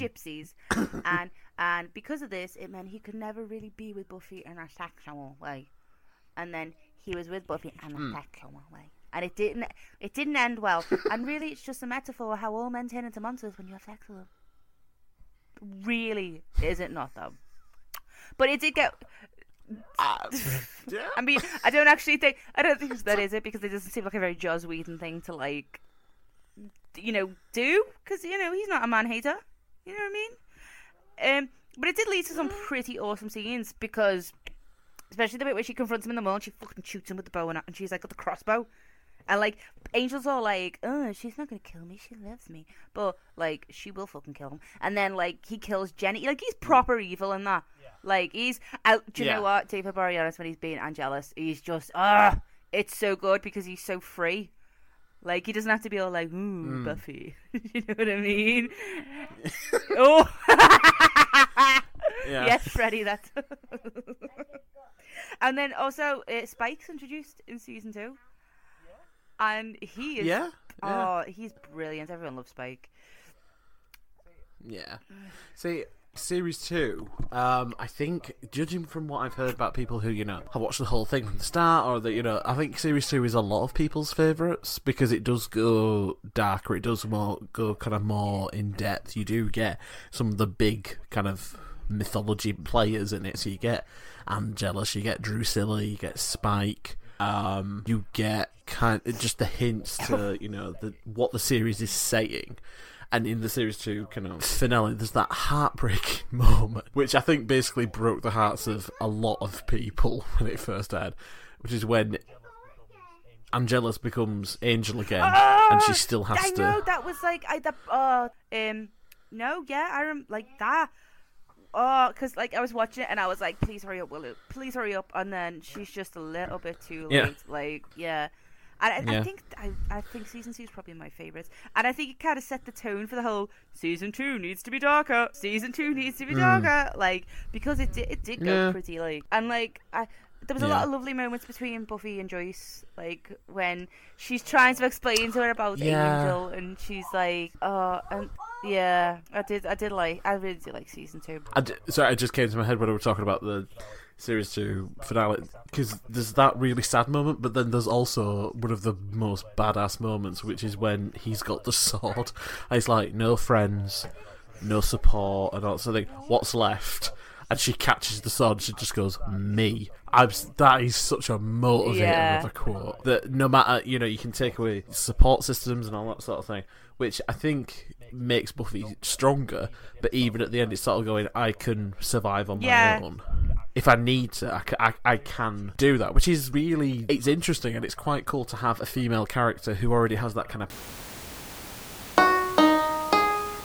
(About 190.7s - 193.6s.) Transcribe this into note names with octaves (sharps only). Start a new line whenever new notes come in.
F#4
D#4
G#4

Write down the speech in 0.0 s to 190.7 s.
gypsies, and and because of this, it meant he could never really be with Buffy in a sexual way. And then he was with Buffy in a hmm. sexual way, and it didn't it didn't end well. and really, it's just a metaphor how all men turn into monsters when you have sex with them. Really, is it not though? But it did get Uh, yeah. I mean, I don't actually think I don't think that is it because it doesn't seem like a very Joss Whedon thing to like, you know, do because you know he's not a man hater. You know what I mean? Um, but it did lead to some pretty awesome scenes because, especially the bit where she confronts him in the mall and she fucking shoots him with the bow and, and she's like got the crossbow. And like Angel's all like, "Oh, she's not gonna kill me. She loves me." But like, she will fucking kill him. And then like he kills Jenny. Like he's proper evil in that. Like he's out. Do you Yeah. know what? David Boreanaz when he's being Angelus, he's just ah, it's so good because he's so free. Like he doesn't have to be all like, "Ooh, Buffy." you know what I mean? oh, Yeah. yes, Freddy. That's. and then also uh, Spike's introduced in season two, and he is. Yeah. Yeah. Oh, he's brilliant. Everyone loves Spike. Yeah. See, series two, um, I think, judging from what I've heard about people who, you know, have watched the whole thing from the start, or that, you know, I think series two is a lot of people's favourites because it does go darker, it does more go kind of more in depth. You do get some of the big kind of mythology players in it, so you get Angelus, you get Drusilla, you get Spike. Um, you get kind of just the hints to you know the what the series is saying, and in the series two kind of finale, there's that heartbreaking moment, which I think basically broke the hearts of a lot of people when it first aired, which is when Angelus becomes Angel again, and she still has Ah, I to. know that was like I the uh um no yeah I rem like that oh because like I was watching it and I was like please hurry up Willow. Please hurry up. And then she's just a little bit too late Yeah. like yeah. And I, I think I, I think season two is probably my favorite and I think it kind of set the tone for the whole season two needs to be darker. Season two needs to be mm. darker. Like because it did it did go. Yeah. pretty like and like I there was a Yeah. lot of lovely moments between Buffy and Joyce, like when she's trying to explain to her about Yeah. Angel, and she's like, "Oh, and yeah, I did, I did like, I really did like season two. I d- sorry, it just came to my head when we were talking about the series two finale because there's that really sad moment, but then there's also one of the most badass moments, which is when he's got the sword. And he's like, no friends, no support, and all something. What's left? And she catches the sword. And she just goes, "Me." I'm, that is such a motivator Yeah. of a quote. That no matter you know, you can take away support systems and all that sort of thing, which I think makes Buffy stronger. But even at the end, it's sort of going, "I can survive on Yeah. my own." If I need to, I, I, I can do that, which is really it's interesting and it's quite cool to have a female character who already has that kind of